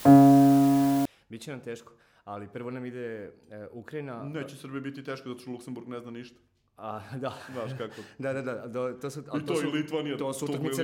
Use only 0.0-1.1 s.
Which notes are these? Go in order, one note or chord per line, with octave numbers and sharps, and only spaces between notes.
C#3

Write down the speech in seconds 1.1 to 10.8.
Biće nam teško. Ali prvo nam ide e, Ukrajina... Neće Srbije biti teško zato što Luksemburg ne zna ništa. A, da. Znaš kako. Da, da, da, do, to su, ali to su, i Litvanija, to su to utakmice